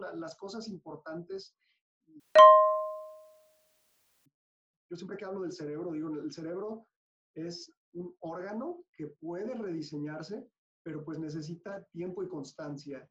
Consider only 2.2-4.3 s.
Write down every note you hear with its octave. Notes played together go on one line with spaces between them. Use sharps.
D#5 C6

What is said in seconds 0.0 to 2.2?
las cosas importantes,